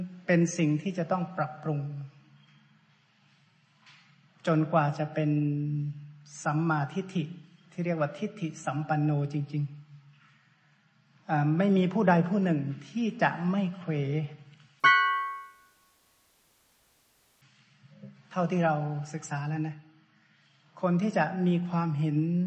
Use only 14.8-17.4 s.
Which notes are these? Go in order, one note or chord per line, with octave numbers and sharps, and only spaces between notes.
C#6 F#6 G6 B6